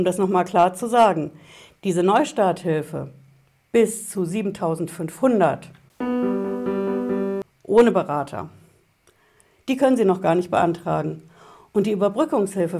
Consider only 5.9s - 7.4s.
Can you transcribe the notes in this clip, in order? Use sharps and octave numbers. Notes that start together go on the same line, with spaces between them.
B3
G3
B3
G3
B3
G3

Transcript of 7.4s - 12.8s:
ohne Berater. Die können Sie noch gar nicht beantragen. Und die Überbrückungshilfe